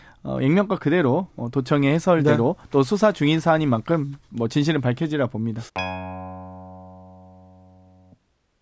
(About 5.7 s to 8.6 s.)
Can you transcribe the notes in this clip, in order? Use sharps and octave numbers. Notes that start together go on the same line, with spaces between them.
F#2 G#5